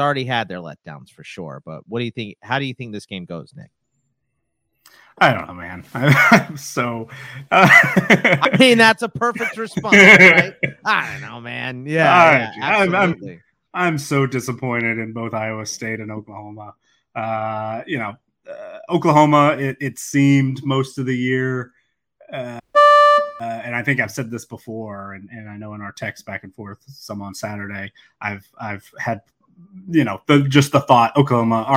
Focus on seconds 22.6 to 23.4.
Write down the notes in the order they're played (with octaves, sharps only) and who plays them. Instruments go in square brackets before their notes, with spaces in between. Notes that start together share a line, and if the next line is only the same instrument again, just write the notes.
[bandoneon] D5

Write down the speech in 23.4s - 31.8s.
and I think I've said this before, and, and I know in our text back and forth, some on Saturday, I've I've had you know the just the thought Oklahoma, all